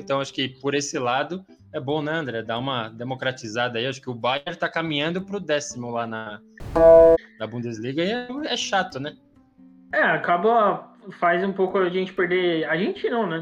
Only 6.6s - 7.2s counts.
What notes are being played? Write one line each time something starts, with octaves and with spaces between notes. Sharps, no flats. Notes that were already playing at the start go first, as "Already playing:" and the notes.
E3